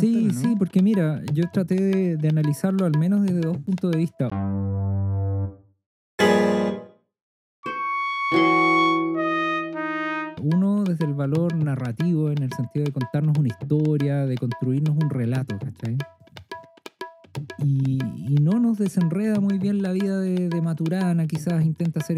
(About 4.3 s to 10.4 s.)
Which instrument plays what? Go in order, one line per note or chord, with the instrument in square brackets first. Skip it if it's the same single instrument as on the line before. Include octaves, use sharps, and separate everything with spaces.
[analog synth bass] G2
[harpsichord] G2 A#2 F3 G#3 G#4 B5
[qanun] C5 [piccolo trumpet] C#6
[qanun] E3 F#3 C6
[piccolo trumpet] D#5
D#4